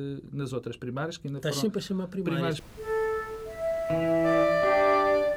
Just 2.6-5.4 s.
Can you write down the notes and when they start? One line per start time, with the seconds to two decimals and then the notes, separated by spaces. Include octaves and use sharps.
2.78 A4
3.47 E5
3.90 E3
4.24 D5
4.63 D4 G4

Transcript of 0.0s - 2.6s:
nas outras primárias, que ainda Estás foram sempre a chamar primárias.